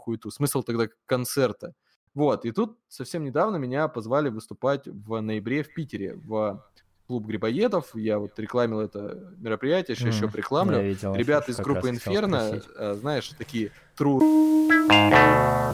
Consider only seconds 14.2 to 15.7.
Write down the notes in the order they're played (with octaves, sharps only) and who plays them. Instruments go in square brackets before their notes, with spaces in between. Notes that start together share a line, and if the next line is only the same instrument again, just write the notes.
[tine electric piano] D#4
[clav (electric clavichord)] E4
G#2 F5
D2 B2 A3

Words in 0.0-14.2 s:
хуету. Смысл тогда концерта. Вот, и тут совсем недавно меня позвали выступать в ноябре в Питере, в клуб Грибоедов. Я вот рекламил это мероприятие, сейчас еще М, прикламлю. я видел, Ребята из группы Инферно, э, знаешь, такие true